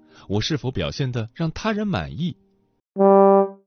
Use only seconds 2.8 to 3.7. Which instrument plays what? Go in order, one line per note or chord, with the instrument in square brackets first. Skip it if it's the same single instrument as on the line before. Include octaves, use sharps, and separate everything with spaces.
[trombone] G3